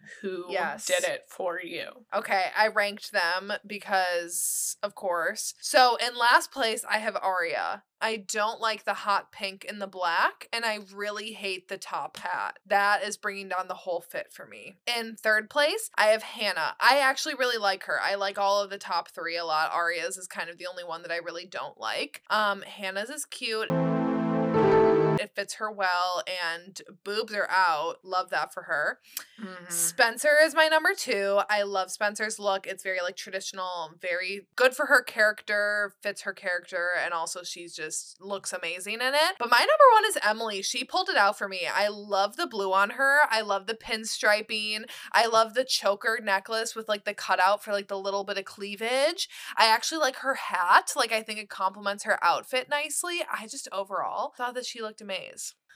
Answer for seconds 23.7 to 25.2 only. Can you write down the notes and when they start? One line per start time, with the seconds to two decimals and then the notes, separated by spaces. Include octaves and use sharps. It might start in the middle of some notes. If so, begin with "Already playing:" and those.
Already playing: E3 A3 C4 C5
24.54 D#3 A3 E4 A4
24.63 G4
24.72 A4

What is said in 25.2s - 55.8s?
It fits her well, and boobs are out. Love that for her. Mhm. Spencer is my number two. I love Spencer's look. It's very like traditional, very good for her character, fits her character, and also she's just looks amazing in it. But my number one is Emily. She pulled it out for me. I love the blue on her. I love the pinstriping. I love the choker necklace with like the cutout for like the little bit of cleavage. I actually like her hat. Like I think it complements her outfit nicely. I just overall thought that she looked amazing.